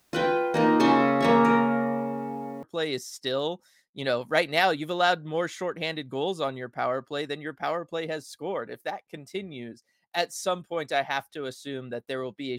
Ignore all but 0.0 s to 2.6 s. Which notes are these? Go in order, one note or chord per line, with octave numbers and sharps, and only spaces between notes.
F4 B4 G5
A#3 D#4 F4
C#3 C#4 E5 C6
A#3 C#5 E5
A#4